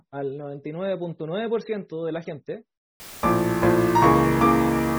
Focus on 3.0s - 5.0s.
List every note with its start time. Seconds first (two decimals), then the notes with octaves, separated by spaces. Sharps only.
3.23 A#1 A2 F3 D6
3.62 A#1 A2 F3
3.95 A#5
4.02 C#2 C#3 E3 A#3 C#6
4.41 C#3 E3 A#3 D6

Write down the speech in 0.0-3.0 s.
al 99.9% de la gente